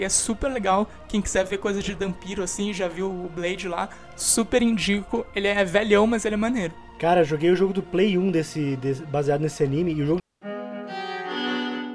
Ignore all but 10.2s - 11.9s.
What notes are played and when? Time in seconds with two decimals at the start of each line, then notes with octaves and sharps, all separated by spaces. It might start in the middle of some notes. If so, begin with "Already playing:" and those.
10.42 G#3 B3
10.88 F#3 G4 G#4
11.28 B3 D4